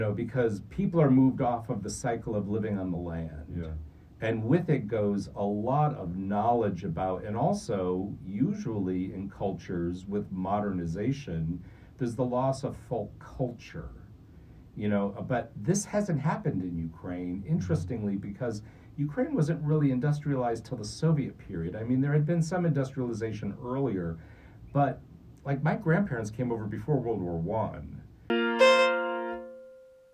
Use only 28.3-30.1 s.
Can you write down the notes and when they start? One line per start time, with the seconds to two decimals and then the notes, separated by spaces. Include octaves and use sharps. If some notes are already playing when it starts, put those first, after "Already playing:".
Already playing: A#3 F4
28.60 C5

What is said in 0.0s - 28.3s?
know, because people are moved off of the cycle of living on the land. Yeah. And with it goes a lot of knowledge about, and also, usually in cultures with modernization, there's the loss of folk culture. You know, but this hasn't happened in Ukraine, mm-hmm. interestingly, because Ukraine wasn't really industrialized till the Soviet period. I mean, there had been some industrialization earlier, but like my grandparents came over before World War One.